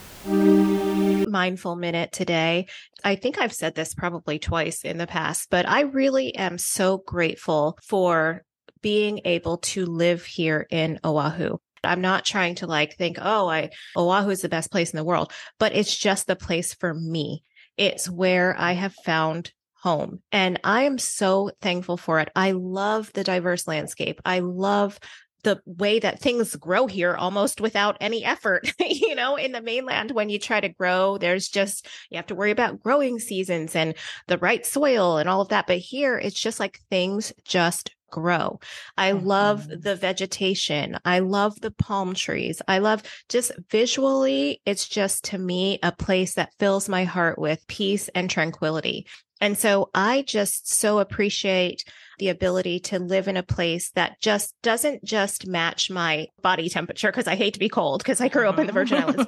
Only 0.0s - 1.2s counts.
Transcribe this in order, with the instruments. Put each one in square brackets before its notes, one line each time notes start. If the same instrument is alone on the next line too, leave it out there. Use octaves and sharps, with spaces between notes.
[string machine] G3 D#4 G4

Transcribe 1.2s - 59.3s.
mindful minute today, I think I've said this probably twice in the past, but I really am so grateful for being able to live here in Oahu. I'm not trying to like think, oh, I, Oahu is the best place in the world, but it's just the place for me. It's where I have found home. And I am so thankful for it. I love the diverse landscape. I love the way that things grow here almost without any effort. you know, in the mainland, when you try to grow, there's just, you have to worry about growing seasons and the right soil and all of that. But here, it's just like things just grow. I mm-hmm. love the vegetation. I love the palm trees. I love just visually, it's just to me a place that fills my heart with peace and tranquility. And so I just so appreciate the ability to live in a place that just doesn't just match my body temperature because I hate to be cold because I grew up in the Virgin uh-huh. Islands,